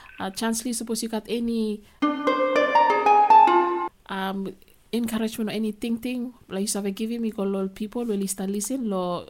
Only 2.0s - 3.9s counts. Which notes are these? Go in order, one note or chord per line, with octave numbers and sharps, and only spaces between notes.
D4
C5
D5
A#5
G#4
G#5
A5
F4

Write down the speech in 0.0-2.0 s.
uh, chance suppose you got any